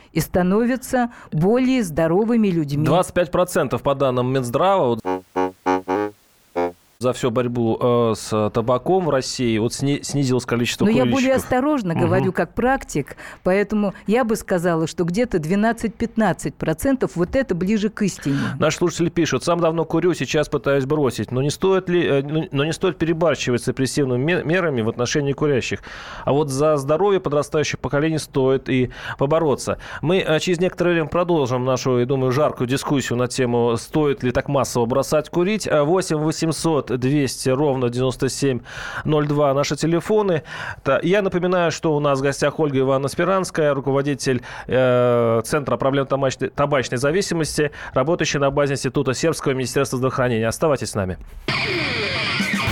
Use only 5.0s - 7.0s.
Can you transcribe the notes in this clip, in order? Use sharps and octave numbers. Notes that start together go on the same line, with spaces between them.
F#2
F#2
F#2
F#2
G#2
F2